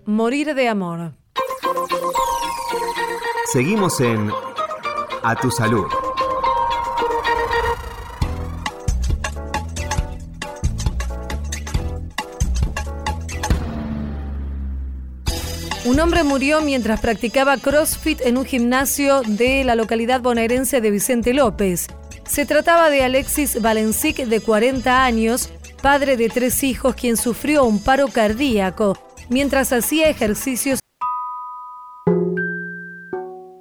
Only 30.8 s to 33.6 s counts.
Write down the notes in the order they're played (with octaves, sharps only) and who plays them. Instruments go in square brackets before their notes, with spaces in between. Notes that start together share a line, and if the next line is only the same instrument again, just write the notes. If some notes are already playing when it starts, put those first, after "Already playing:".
[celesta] B5 D#6
[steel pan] F3 G#4 [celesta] F#4
[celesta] G6
[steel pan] F#4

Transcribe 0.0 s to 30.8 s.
Morir de Amor. Seguimos en A Tu Salud. Un hombre murió mientras practicaba CrossFit en un gimnasio de la localidad bonaerense de Vicente López. Se trataba de Alexis Valencic, de 40 años, padre de tres hijos, quien sufrió un paro cardíaco mientras hacía ejercicios